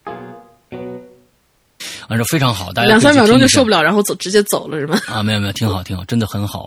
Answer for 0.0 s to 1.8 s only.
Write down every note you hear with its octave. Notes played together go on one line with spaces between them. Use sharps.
B2 F#3 A#3 F4 G#4
B2 F#3 B3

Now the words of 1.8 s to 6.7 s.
反正非常好。大家两三秒钟就受不了，然后走直接走了是吗？啊，没有没有，挺好挺好，真的很好。